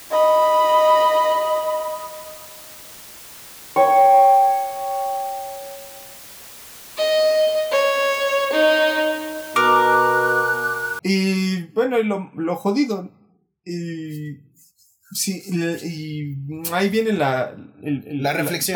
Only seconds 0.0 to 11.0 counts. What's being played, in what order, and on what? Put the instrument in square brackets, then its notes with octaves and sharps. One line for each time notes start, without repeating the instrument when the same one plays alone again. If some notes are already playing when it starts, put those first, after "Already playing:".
[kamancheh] D#5 B5
[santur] C#5 G5 C#6
[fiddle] D#5
C#5
D#4
[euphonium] B2 [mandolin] A#4 [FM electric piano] D6 [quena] F#6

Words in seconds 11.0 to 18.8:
Y bueno, y lo, lo jodido. Y. Sí, y ahí viene la, el- el- La reflexión.